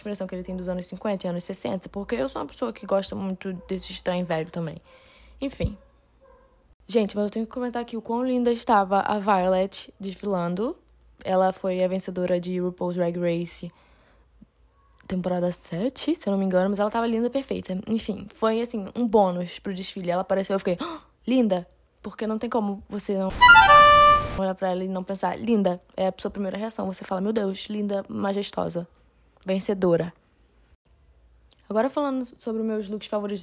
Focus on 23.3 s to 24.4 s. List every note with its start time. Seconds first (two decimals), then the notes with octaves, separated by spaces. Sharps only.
23.42 B5
23.48 F6
23.55 A5
23.62 G5
23.68 D5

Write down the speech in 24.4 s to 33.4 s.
olhar para ela e não pensar, linda. É a sua primeira reação. Você fala, meu Deus, linda, majestosa, vencedora. Agora falando sobre meus looks favoritos